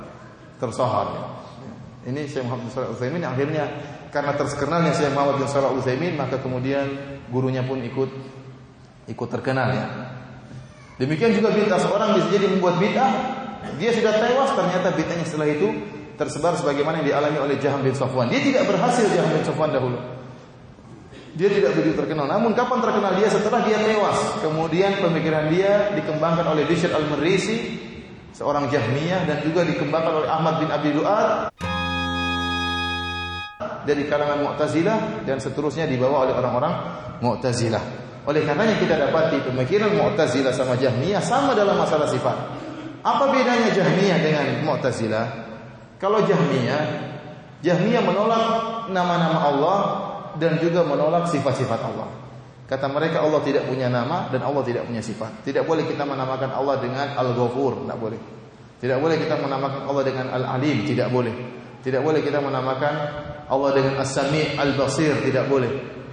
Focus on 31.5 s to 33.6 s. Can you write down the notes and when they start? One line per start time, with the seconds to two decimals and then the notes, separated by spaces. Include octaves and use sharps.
31.61 F2 C4 G#5 D#6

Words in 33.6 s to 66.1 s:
dari kalangan Mu'tazilah dan seterusnya dibawa oleh orang-orang Mu'tazilah. Oleh karenanya kita dapati pemikiran Mu'tazilah sama Jahmiyah sama dalam masalah sifat. Apa bedanya Jahmiyah dengan Mu'tazilah? Kalau Jahmiyah, Jahmiyah menolak nama-nama Allah dan juga menolak sifat-sifat Allah. Kata mereka Allah tidak punya nama dan Allah tidak punya sifat. Tidak boleh kita menamakan Allah dengan Al-Ghafur, tidak boleh. Tidak boleh kita menamakan Allah dengan Al-Alim, tidak boleh. Tidak boleh kita menamakan Allah dengan As-Sami' Al-Basir, tidak boleh.